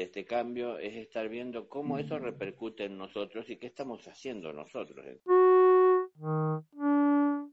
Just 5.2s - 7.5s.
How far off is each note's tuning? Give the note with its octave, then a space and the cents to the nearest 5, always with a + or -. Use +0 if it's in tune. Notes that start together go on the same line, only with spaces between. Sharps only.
F#4 +0
D#3 +5
D4 -30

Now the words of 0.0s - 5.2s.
de este cambio, es estar viendo cómo eso repercute en nosotros y qué estamos haciendo nosotros en